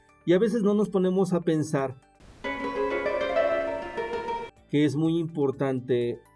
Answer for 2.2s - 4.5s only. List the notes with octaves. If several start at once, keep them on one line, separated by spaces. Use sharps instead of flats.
C#4 B4 C#5
C#4 B4
G#4 C5
F4 B4 C#5
C#4 C5 D5
F4 C5 D5
F5
C#4 D5 E5
F4
A#4
F4
A#4
A#4
A#4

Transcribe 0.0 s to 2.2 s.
y a veces no nos ponemos a pensar